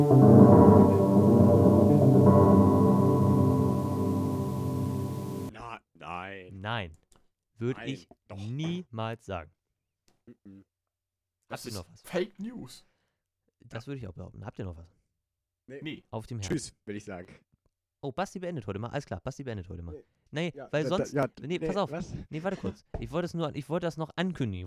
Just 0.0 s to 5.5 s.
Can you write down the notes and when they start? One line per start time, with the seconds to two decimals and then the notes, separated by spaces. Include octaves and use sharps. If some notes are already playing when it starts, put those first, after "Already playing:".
Already playing: D3
0.11 C3
0.22 G#2
0.28 A#2
0.33 G#2
0.39 G2
0.52 F2
0.59 G#2
0.65 G2
0.77 G2
1.16 G#2
1.27 A#2
1.40 G2
1.52 F2
1.65 G2
1.77 G#2
1.89 D3
2.01 C3
2.14 G2
2.26 G2
2.39 F2
2.51 G2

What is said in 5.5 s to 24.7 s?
Na, nein. Nein. Würde ich doch. niemals sagen. Mhm. Das Habt ihr ist noch was? Fake News. Das würde ich auch behaupten. Habt ihr noch was? Nee. Auf dem Herzen. Tschüss, will ich sagen. Oh, Basti beendet heute mal. Alles klar, Basti beendet heute mal. Nee. Nee, Ja, weil da- da- sonst. ja, nee, pass auf. Was? Nee, warte kurz. Ich wollte es nur, ich wollte das noch ankündigen.